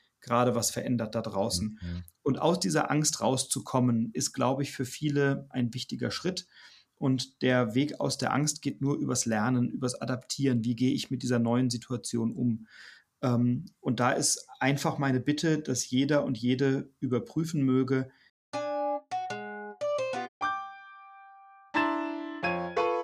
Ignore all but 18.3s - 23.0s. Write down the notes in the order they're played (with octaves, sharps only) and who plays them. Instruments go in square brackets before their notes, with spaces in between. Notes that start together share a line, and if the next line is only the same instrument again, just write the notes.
[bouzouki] D4 G#5
F#4
G#3
D5
C5
B3 F4 G4
[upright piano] G5 D6 G6
D4 E4 A#5 C6 A6 E7
F2 F4 C#5 G#6 D#7
F4 A4 B4 B5 C#6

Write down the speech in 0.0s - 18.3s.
gerade was verändert da draußen. Mhm. Und aus dieser Angst rauszukommen, ist, glaube ich, für viele ein wichtiger Schritt. Und der Weg aus der Angst geht nur übers Lernen, übers Adaptieren. Wie gehe ich mit dieser neuen Situation um? Ähm, und da ist einfach meine Bitte, dass jeder und jede überprüfen möge,